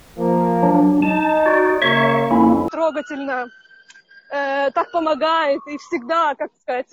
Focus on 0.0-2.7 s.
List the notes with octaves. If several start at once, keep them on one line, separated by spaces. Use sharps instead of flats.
F3 A#3
F#3 D4
D#4 A5
F#4 D5
C#3 A#3 C#5 E5 C#6
F2 A#3 C#4 E4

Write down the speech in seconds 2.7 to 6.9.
трогательно э, так помогает и всегда, как сказать,